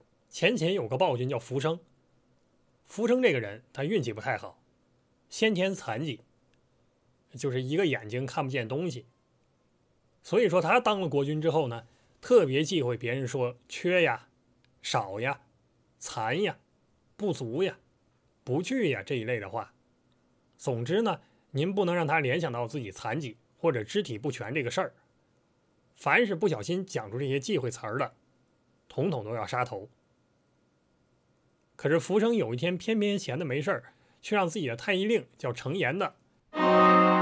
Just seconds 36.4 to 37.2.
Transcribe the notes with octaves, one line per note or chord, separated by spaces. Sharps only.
F#3 C4 D#4 D#5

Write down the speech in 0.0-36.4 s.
前秦有个暴君叫浮生。浮生这个人他运气不太好，先天残疾。就是一个眼睛看不见东西，所以说他当了国君之后呢，特别忌讳别人说缺呀、少呀、残呀、不足呀、不去呀这一类的话。总之呢，您不能让他联想到自己残疾或者肢体不全这个事儿。凡是不小心讲出这些忌讳词儿的，统统都要杀头。可是浮生有一天偏偏闲的没事儿，却让自己的太医令叫程岩的。